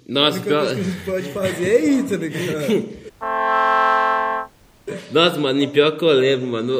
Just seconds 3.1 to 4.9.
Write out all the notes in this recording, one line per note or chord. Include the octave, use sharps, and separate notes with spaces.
A3 C4